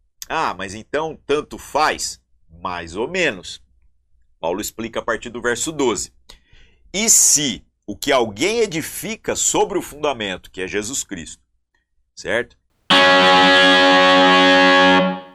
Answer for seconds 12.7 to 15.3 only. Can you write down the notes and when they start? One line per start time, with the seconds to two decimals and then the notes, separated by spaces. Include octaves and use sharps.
12.91 F#3 C#4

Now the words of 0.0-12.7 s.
Ah, mas então tanto faz? Mais ou menos. Paulo explica a partir do verso 12. E se o que alguém edifica sobre o fundamento, que é Jesus Cristo, certo?